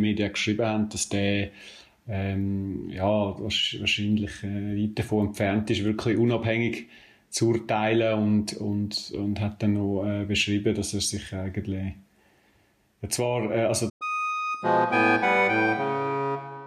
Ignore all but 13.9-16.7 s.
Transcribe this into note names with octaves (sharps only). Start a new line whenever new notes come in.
D#6
B2 F3 G#3
A2 B3 G5 G#5
G3 B4 F#5
A2 G5
C#3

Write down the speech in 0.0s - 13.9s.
Medien geschrieben haben, dass der ähm, ja, wahrscheinlich äh, weit davon entfernt ist, wirklich unabhängig zu urteilen und, und, und hat dann noch äh, beschrieben, dass er sich eigentlich zwar, äh, also,